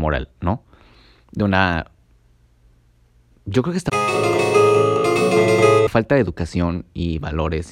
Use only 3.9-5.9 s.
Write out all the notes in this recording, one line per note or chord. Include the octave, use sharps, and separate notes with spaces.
G#2 G#4
A1 F#4
F4
G#2
F#4
A1 G#4
A1
A1
F4
B1 F#4
F4
A2
F4
A2 G#4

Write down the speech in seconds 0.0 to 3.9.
moral, ¿no? De una... Yo creo que esta